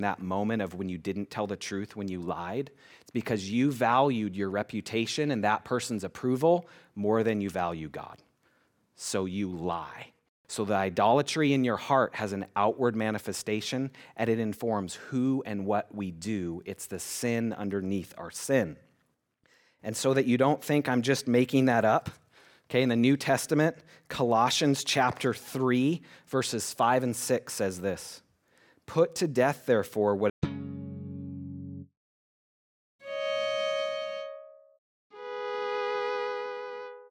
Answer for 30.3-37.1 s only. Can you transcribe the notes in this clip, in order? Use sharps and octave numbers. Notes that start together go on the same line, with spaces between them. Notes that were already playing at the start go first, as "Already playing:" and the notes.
F#2 C#3 G#3 C#4
C#5 D#5
G#4 B4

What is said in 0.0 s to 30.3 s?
that moment of when you didn't tell the truth, when you lied, it's because you valued your reputation and that person's approval more than you value God. So you lie. So the idolatry in your heart has an outward manifestation and it informs who and what we do. It's the sin underneath our sin. And so that you don't think I'm just making that up, Okay, in the New Testament, Colossians chapter 3, verses 5 and 6 says this Put to death, therefore, what